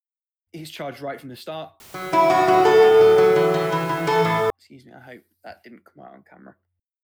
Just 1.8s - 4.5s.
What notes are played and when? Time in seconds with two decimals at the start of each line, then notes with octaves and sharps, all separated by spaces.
1.94 F#3
2.12 F#3 E4
2.30 A2 F#4
2.47 F#3 F#4
2.65 A2 A4
2.83 A2
3.01 F#3
3.18 F#3
3.36 E3
3.54 E3
3.72 E3
3.89 E3
4.07 E3 A4
4.25 A2